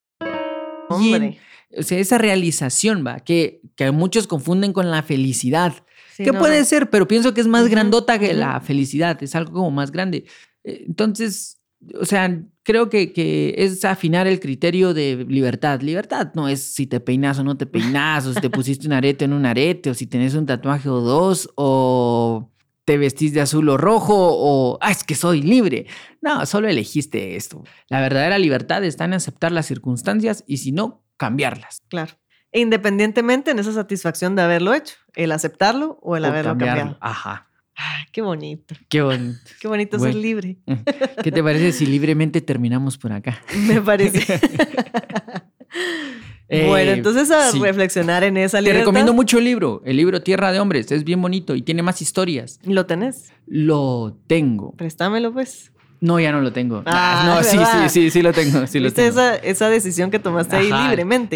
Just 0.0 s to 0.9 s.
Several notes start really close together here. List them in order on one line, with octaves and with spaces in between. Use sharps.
E4 C#5 D#5 D#4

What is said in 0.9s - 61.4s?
hombre. O sea, esa realización, va, que, que muchos confunden con la felicidad. Sí, que no, puede no. ser, pero pienso que es más Ujú, grandota que la felicidad, es algo como más grande. Eh, Entonces, o sea, creo que, que es afinar el criterio de libertad. Libertad no es si te peinas o no te peinas, o si te pusiste un arete en un arete, o si tenés un tatuaje o dos, o te vestís de azul o rojo, o ah, es que soy libre. No, solo elegiste esto. La verdadera libertad está en aceptar las circunstancias y si no, cambiarlas. Claro. E independientemente en esa satisfacción de haberlo hecho, el aceptarlo o el o haberlo cambiarlo. cambiado. Ajá. Ay, qué bonito. Qué bonito. Qué bonito Bueno. ser libre. ¿Qué te parece si libremente terminamos por acá? Me parece. bueno, Eh, entonces a sí. reflexionar en esa Te libertad. recomiendo mucho el libro, el libro Tierra de Hombres, es bien bonito y tiene más historias. ¿Lo tenés? Lo tengo. Préstamelo, pues. No, ya no lo tengo. Ah, no, sí, sí, sí, sí lo tengo. Sí lo ¿Viste tengo. esa, esa decisión que tomaste ahí libremente?